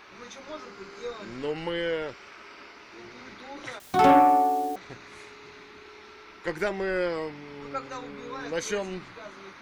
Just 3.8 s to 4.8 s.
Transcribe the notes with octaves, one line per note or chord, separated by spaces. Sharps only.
F#4
A4
C#4
D4